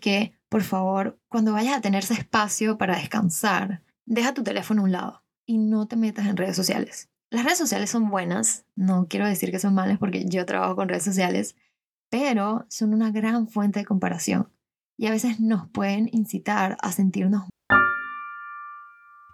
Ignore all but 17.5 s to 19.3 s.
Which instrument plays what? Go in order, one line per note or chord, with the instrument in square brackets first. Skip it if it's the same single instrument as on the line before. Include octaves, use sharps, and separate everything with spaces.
[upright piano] D6 F6 A6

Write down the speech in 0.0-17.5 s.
que, por favor, cuando vayas a tener ese espacio para descansar, deja tu teléfono a un lado y no te metas en redes sociales. Las redes sociales son buenas, no quiero decir que son malas porque yo trabajo con redes sociales, pero son una gran fuente de comparación y a veces nos pueden incitar a sentirnos